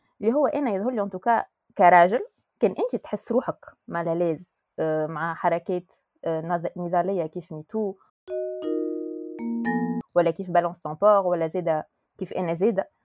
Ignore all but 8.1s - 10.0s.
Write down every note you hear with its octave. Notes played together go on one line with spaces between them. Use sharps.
F#4 D#5
D#4 F4 A#4
A#3
F3 B3 A4 G#5 A6 A#6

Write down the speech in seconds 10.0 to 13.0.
ولا كيف balance ton porc ولا زاده كيف أنا زاده